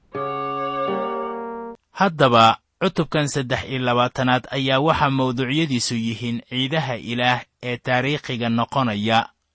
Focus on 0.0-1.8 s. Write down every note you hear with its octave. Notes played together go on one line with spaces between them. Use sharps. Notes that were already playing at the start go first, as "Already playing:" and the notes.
C#3 C#5 F#5 D6
G3 A#3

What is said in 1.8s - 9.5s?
Haddaba cutubkan saddex iyo labaatanaad ayaa waxaa mawduucyadiisu yihiin ciidaha ilaah ee taariikhiga noqonaya